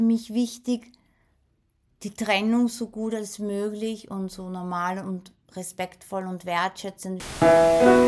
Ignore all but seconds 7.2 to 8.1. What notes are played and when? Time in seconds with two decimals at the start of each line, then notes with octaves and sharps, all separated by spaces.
7.42 E3
7.80 B3
7.86 F#4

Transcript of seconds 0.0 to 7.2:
mich wichtig, die Trennung so gut als möglich und so normal und respektvoll und wertschätzend